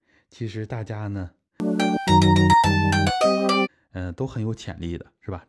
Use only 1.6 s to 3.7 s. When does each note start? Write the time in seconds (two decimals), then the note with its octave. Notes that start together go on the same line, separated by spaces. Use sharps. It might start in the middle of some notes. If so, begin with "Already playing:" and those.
Already playing: F#3 A3 D4
1.80 G5
2.07 F#2 D#3 F#3 A#5
2.22 A#5
2.36 A#5
2.50 A#5
2.64 F#2 D#3 G3 A5
2.92 G5
3.07 F#5
3.20 G3 C4 G4 D#5
3.49 D5